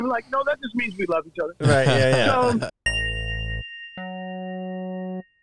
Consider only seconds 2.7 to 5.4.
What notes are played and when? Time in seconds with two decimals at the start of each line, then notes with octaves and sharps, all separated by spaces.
2.86 A1 A#6 F7
3.97 F#3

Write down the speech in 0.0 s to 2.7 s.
We're like, no, that just means we love each other. Right. Yeah.